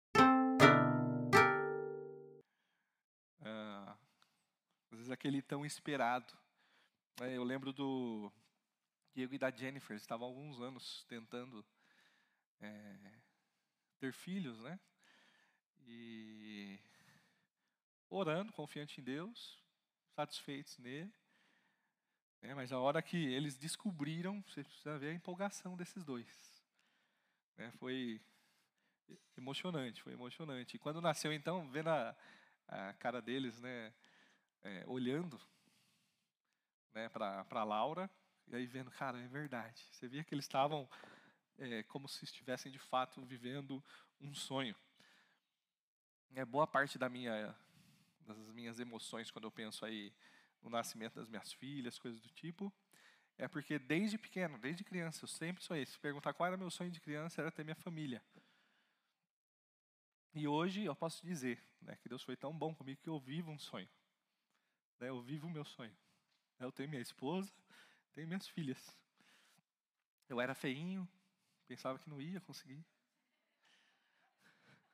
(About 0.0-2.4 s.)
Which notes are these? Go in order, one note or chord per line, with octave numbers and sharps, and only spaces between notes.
C4 A4
B2 D3 D4 E4 A#4
G4 A4 A#4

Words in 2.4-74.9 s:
Ah, às vezes aquele tão esperado. É, eu lembro do Diego e da Jennifer, eles estavam há alguns anos tentando é, ter filhos, né? E orando, confiante em Deus, satisfeitos nele. Né? Mas a hora que eles descobriram, você precisa ver a empolgação desses dois. Né? Foi emocionante, foi emocionante. E quando nasceu, então, vendo a, a cara deles, né, é, olhando né, para Laura, e aí vendo, cara, é verdade. Você via que eles estavam é, como se estivessem de fato vivendo um sonho. É boa parte da minha, das minhas emoções quando eu penso aí no nascimento das minhas filhas, coisas do tipo, é porque desde pequeno, desde criança, eu sempre sonhei. Se perguntar qual era meu sonho de criança, era ter minha família. E hoje eu posso dizer né, que Deus foi tão bom comigo que eu vivo um sonho. Né, eu vivo o meu sonho. Eu tenho minha esposa, tenho minhas filhas. Eu era feinho, pensava que não ia conseguir.